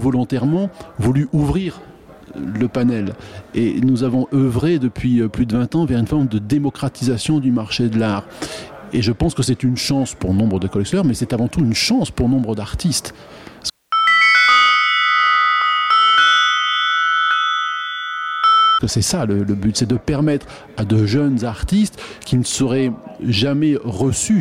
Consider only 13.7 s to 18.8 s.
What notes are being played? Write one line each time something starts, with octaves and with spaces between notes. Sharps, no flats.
E6
B6
C#7
F#6
D#6
D#6
E6
F#6
F#6
E6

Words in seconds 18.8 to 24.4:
que c'est ça le, le but, c'est de permettre à de jeunes artistes qui ne seraient jamais reçus,